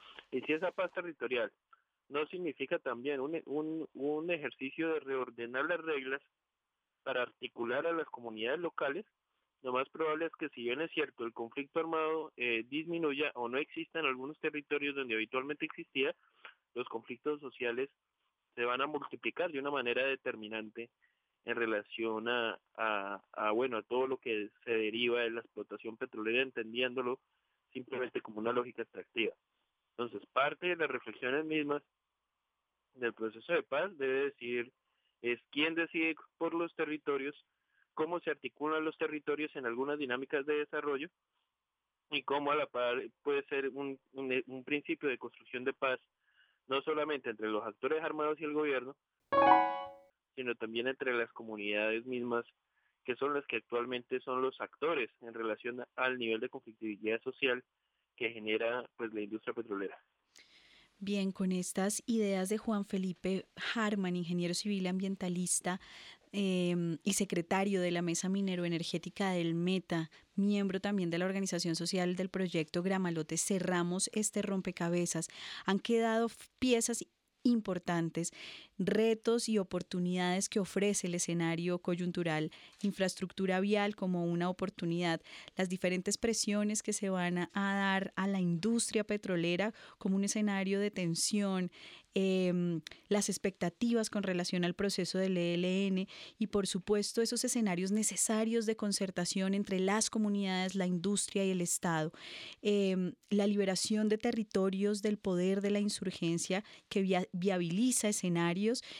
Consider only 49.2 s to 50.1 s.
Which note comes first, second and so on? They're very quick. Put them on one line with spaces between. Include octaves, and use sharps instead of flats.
C#5 C#6 G#5 F#5 B5